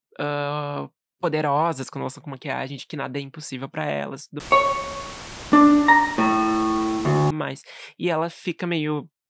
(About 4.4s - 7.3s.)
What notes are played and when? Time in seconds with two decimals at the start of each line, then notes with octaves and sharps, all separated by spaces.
4.52 C#5
5.53 D4
5.88 A#5
6.18 A2
7.05 D2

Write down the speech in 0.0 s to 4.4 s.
Uh, poderosas quando elas estão com maquiagem, de que nada é impossível para elas tudo